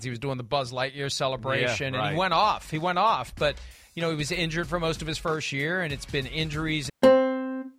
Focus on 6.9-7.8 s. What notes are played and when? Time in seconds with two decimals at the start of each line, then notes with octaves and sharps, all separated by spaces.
7.03 C4